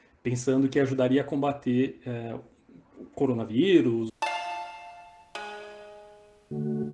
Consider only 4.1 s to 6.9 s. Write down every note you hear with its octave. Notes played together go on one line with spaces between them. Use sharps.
F5 A5
G#3
D3 A3 F#4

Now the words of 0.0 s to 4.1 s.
pensando que ajudaria a combater é, o coronavírus